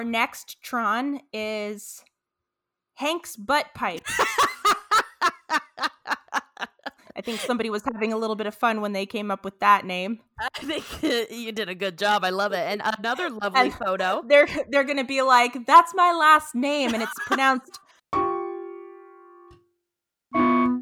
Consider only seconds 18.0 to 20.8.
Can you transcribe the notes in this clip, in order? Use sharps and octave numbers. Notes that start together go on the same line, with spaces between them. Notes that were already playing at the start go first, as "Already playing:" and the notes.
F4 G4 C#6
B3 E4 F4 C#6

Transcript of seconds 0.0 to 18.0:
next Tron is Hank's butt pipe. I think somebody was having a little bit of fun when they came up with that name. I think you did a good job. I love it. And another lovely And- photo. They're they're gonna be like, "That's my last name," and it's pronounced